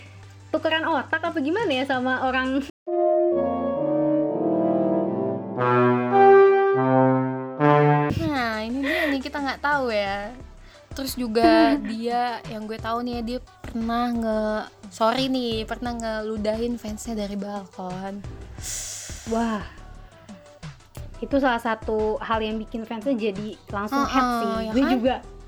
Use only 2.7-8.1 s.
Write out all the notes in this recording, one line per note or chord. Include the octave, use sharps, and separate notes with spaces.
F4 D#5
F2 A#3 C#5
D3 D#4 D5
A#2 D#3 F3 G3 E4
A2 C3 G3
B2
G4
C3
D3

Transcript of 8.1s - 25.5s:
Nah ini dia nih kita nggak tahu ya. Terus juga dia yang gue tahu nih ya, dia pernah nge sorry nih pernah ngeludahin fansnya dari balkon. Wah, itu salah satu hal yang bikin fansnya jadi langsung Heeh, head sih ya gue kan? juga